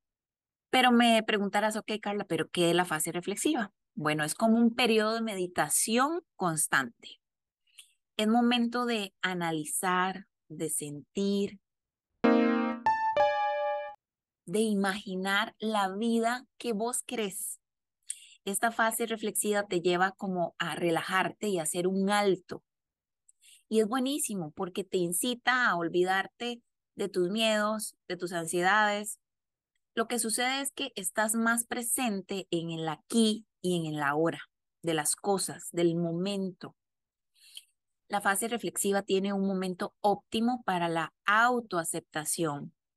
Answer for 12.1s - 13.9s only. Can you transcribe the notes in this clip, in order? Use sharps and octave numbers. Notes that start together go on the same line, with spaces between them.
A#3 C4 D#4
A5
D5 G#5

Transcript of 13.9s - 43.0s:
de imaginar la vida que vos crees. Esta fase reflexiva te lleva como a relajarte y a hacer un alto. Y es buenísimo porque te incita a olvidarte de tus miedos, de tus ansiedades, lo que sucede es que estás más presente en el aquí y en el ahora, de las cosas, del momento. La fase reflexiva tiene un momento óptimo para la autoaceptación.